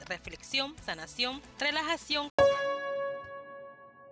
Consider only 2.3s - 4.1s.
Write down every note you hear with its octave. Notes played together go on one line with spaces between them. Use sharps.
C#5